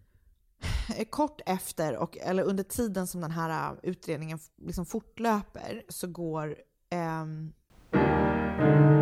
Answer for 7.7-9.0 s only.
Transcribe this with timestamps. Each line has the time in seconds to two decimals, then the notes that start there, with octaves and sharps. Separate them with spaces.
7.93 D#2 D#3 G3 A#3
8.58 D3 D#3 G#3 D#4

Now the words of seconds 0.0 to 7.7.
kort efter, och, eller under tiden som den här utredningen liksom fortlöper, så går ehm,